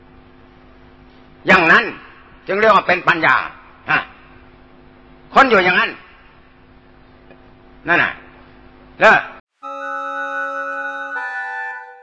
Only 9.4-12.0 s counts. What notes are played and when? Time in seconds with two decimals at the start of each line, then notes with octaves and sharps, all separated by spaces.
9.63 C#4 D#6 E6
9.81 F#6
11.15 B4 G5 A5